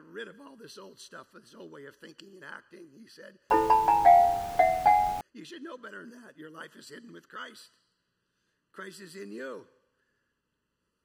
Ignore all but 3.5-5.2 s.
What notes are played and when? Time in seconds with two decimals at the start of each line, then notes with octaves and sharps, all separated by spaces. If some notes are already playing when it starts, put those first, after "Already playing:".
3.51 E4 A4 C5 A5 B5
3.70 A5 B5
3.88 G#5 A#5
4.05 F5 G5
4.59 E5 F#5
4.86 F#5 G#5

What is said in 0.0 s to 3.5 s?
rid of all this old stuff, this old way of thinking and acting. He said,